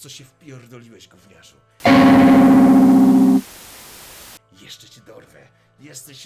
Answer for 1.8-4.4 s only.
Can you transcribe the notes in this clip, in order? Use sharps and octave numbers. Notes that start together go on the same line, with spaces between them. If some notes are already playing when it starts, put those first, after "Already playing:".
G3 A#3 C4 C#4 C#5 F5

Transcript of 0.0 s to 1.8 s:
co się wpierdoliłeś, gówniarzu.